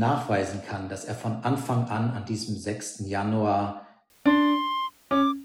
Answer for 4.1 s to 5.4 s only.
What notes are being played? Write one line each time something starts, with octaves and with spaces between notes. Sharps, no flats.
D4 C6
C#4 D6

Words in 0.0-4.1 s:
nachweisen kann, dass er von Anfang an an diesem 6. Januar